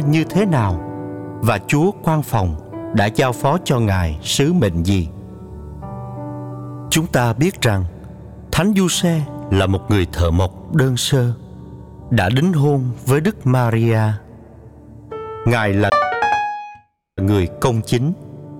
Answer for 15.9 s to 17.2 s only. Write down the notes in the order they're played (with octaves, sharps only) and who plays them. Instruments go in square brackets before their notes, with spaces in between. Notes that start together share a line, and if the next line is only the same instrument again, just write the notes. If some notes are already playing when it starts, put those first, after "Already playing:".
[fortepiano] D5
F#5
A#4
G#5
G#5